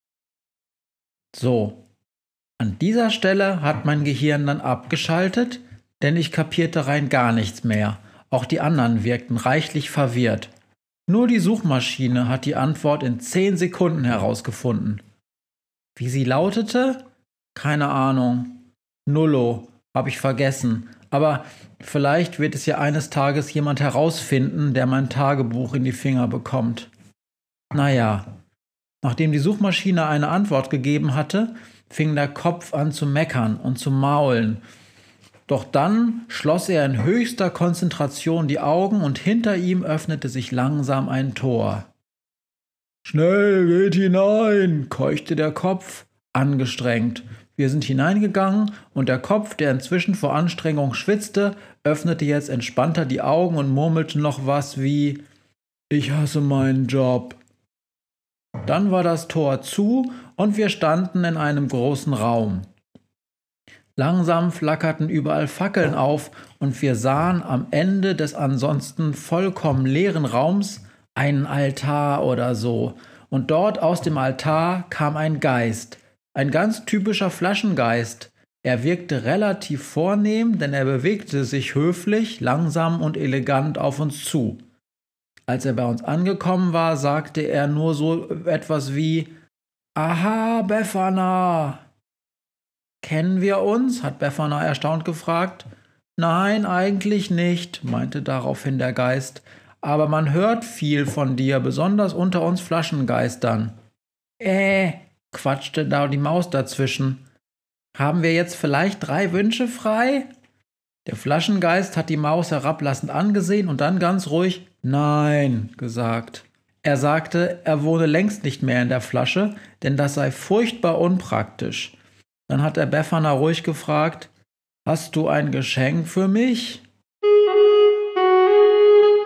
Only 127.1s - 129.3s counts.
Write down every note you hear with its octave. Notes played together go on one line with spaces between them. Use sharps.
G#4
F#4
G#4
F#4
G#4
G#4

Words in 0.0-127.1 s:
So, an dieser Stelle hat mein Gehirn dann abgeschaltet, denn ich kapierte rein gar nichts mehr. Auch die anderen wirkten reichlich verwirrt. Nur die Suchmaschine hat die Antwort in 10 Sekunden herausgefunden. Wie sie lautete? Keine Ahnung. Nullo, habe ich vergessen. Aber vielleicht wird es ja eines Tages jemand herausfinden, der mein Tagebuch in die Finger bekommt. Naja, nachdem die Suchmaschine eine Antwort gegeben hatte, fing der Kopf an zu meckern und zu maulen. Doch dann schloss er in höchster Konzentration die Augen und hinter ihm öffnete sich langsam ein Tor. Schnell, geht hinein, keuchte der Kopf, angestrengt. Wir sind hineingegangen und der Kopf, der inzwischen vor Anstrengung schwitzte, öffnete jetzt entspannter die Augen und murmelte noch was wie Ich hasse meinen Job. Dann war das Tor zu und wir standen in einem großen Raum. Langsam flackerten überall Fackeln auf und wir sahen am Ende des ansonsten vollkommen leeren Raums einen Altar oder so. Und dort aus dem Altar kam ein Geist, ein ganz typischer Flaschengeist. Er wirkte relativ vornehm, denn er bewegte sich höflich, langsam und elegant auf uns zu. Als er bei uns angekommen war, sagte er nur so etwas wie Aha, Befana. Kennen wir uns? hat Befana erstaunt gefragt. Nein, eigentlich nicht, meinte daraufhin der Geist, aber man hört viel von dir, besonders unter uns Flaschengeistern. Äh, quatschte da die Maus dazwischen. Haben wir jetzt vielleicht drei Wünsche frei? Der Flaschengeist hat die Maus herablassend angesehen und dann ganz ruhig Nein gesagt. Er sagte, er wohne längst nicht mehr in der Flasche, denn das sei furchtbar unpraktisch. Dann hat er Befana ruhig gefragt, Hast du ein Geschenk für mich?